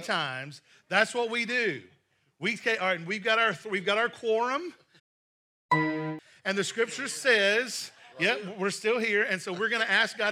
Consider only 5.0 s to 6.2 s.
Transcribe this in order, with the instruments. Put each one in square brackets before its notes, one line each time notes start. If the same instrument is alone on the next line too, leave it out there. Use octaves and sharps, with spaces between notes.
[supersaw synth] D#3 [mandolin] B5